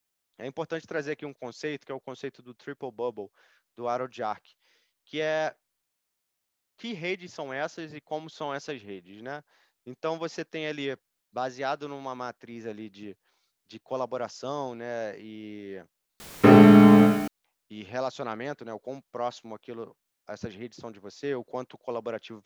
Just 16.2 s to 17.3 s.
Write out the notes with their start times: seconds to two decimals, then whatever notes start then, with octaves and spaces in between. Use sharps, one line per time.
16.44 A#1 D3 G#3 A3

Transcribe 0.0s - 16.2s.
é importante trazer aqui um conceito, que é o conceito do triple bubble, do Harold que é que redes são essas e como são essas redes, né? Então você tem ali baseado numa matriz ali de, de colaboração, né, e,